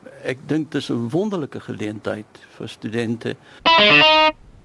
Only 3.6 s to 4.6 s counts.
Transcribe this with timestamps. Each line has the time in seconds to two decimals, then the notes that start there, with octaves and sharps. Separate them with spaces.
3.67 E4
3.78 G#3
3.90 D3
4.01 D#4